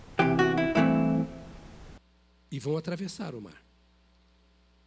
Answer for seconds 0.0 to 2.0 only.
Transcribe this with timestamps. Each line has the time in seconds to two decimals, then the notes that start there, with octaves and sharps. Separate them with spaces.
0.19 E2 C3 E3 G4
0.39 F#4
0.57 E4
0.75 G2 E3 A3 C4 E4